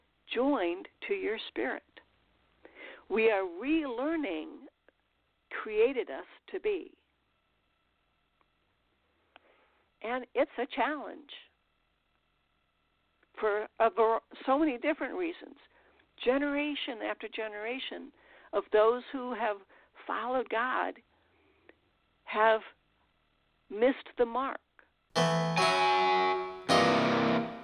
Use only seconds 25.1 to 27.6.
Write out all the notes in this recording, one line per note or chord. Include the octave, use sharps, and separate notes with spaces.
E3 A3 B3
F#3 E4 F#4 G#5
G2 C3 E3 A#3 F4 D#5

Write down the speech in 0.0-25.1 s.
joined to your spirit. We are relearning created us to be. And it's a challenge for a, so many different reasons. Generation after generation of those who have followed God have missed the mark,